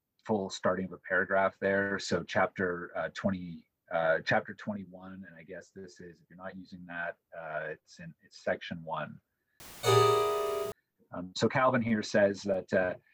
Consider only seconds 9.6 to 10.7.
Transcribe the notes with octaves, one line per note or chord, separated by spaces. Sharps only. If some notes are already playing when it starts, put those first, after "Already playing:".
E4 G4 G#4 A#4 D5 F#5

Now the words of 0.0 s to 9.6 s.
full starting of a paragraph there. So chapter uh, 20, uh, chapter 21, and I guess this is, if you're not using that, uh, it's in it's section one.